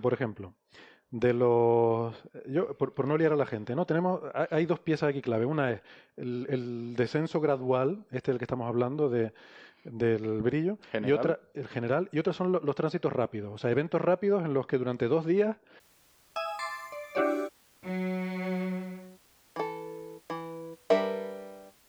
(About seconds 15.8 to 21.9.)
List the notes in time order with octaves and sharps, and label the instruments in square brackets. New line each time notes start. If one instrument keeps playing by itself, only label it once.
[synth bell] E5 G#5 D#6 E6
C6 D6 A6 C7
D5
D4 E4 F#4 G4 C#5 D5
[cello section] F#3
[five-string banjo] E3 A4
E3
G3 D4 A#4 B4 E5